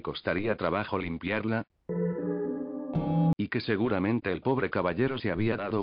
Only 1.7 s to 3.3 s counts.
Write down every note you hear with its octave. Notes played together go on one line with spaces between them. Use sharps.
F3 A4 B4
D4 G#4
C4 D4
E3